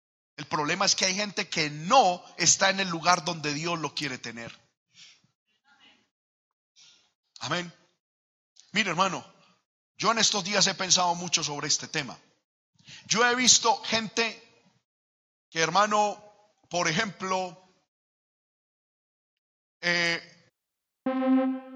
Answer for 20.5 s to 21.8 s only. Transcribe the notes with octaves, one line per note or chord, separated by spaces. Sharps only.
C4